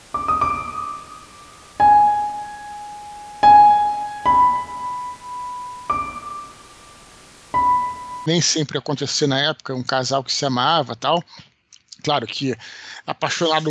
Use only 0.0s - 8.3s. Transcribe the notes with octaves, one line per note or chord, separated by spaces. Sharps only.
D6
D#6
D6
G#5
G#5
B5
D6
B5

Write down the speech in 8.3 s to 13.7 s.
nem sempre acontecia na época, um casal que se amava tal. Claro que apaixonado